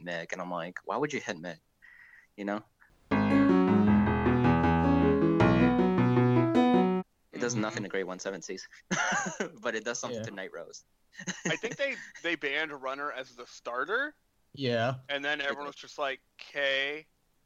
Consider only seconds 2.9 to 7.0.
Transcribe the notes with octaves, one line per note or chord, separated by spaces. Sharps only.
G#1
C#4
F#3
G#2
E1
E1
B2
E2
E2
C#4
G#3
E3
B1
B3
F#3
B2
B2
E4
B3
F#3